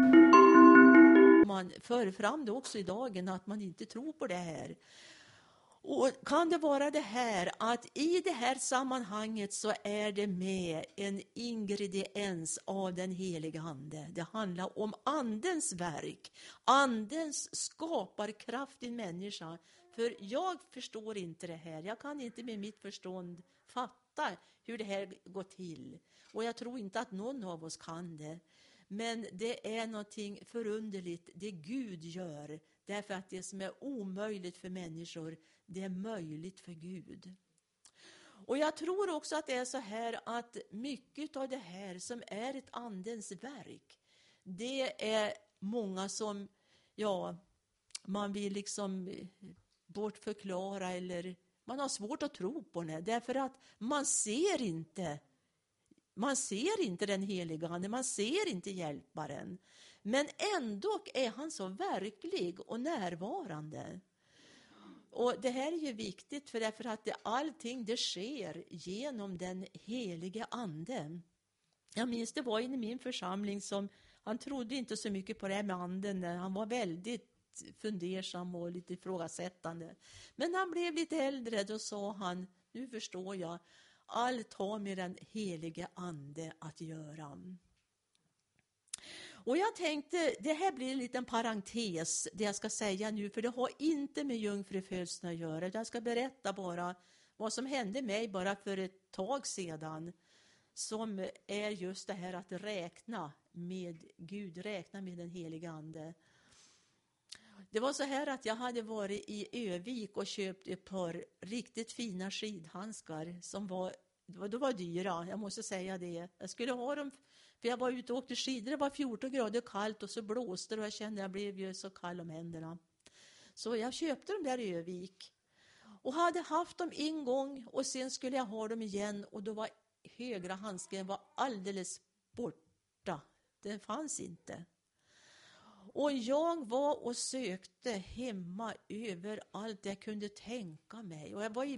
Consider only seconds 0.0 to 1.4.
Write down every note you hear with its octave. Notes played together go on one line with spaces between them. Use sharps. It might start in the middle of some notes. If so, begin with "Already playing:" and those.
Already playing: C4
E4
G4 C6
C4
C4
E4
G4